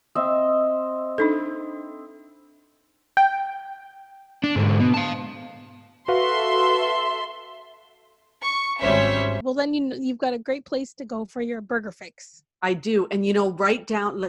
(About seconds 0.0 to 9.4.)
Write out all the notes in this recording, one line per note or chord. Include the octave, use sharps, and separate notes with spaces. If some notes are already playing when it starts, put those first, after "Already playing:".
C4 D#5 E5
D4 D#4 A4
G5
D4
G#2 D3
B2
F5 A5
F#4 A4 B4 E5 F5 C6
C#6
G#1 G3 C#4 C5 C#5 E5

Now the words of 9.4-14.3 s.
Well, then you you've got a great place to go for your burger fix. I do, and you know, right down.